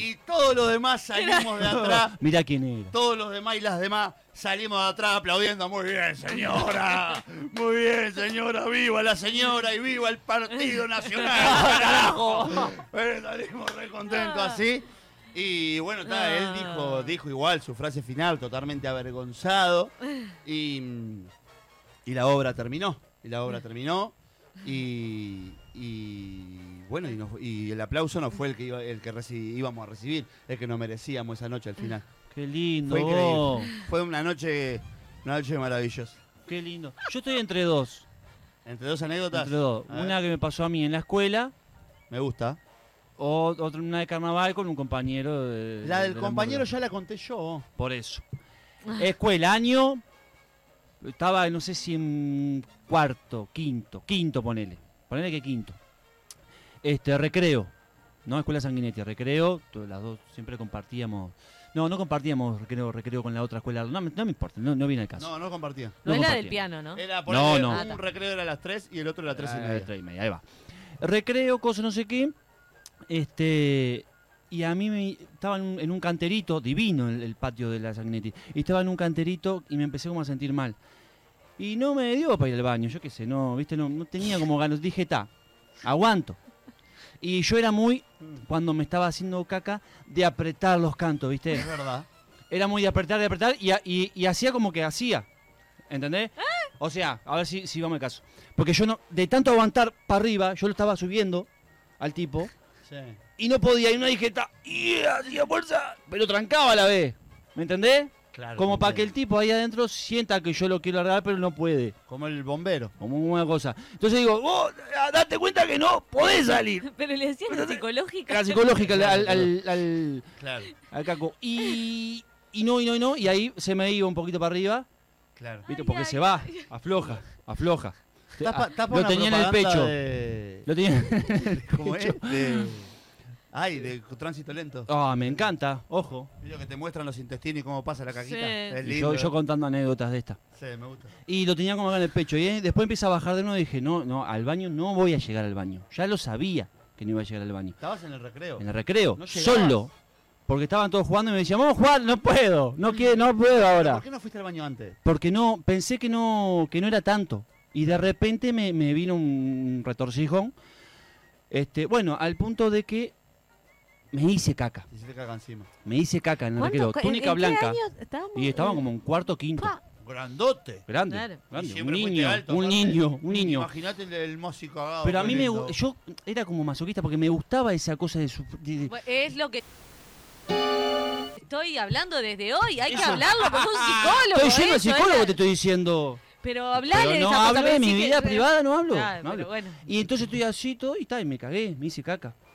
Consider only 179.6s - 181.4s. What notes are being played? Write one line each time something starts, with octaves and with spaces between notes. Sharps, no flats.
B3 C4 G#4 D5 F5 F#6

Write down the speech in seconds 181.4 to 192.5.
estoy hablando desde hoy. Hay que hablarlo con un psicólogo. Estoy yendo al eso, psicólogo, era- te estoy diciendo. Pero de no esa cosa, hablo pero de mi que- vida privada, no hablo. Claro, no hablo. bueno. Y entonces estoy así todo y tal, y me cagué, me hice caca.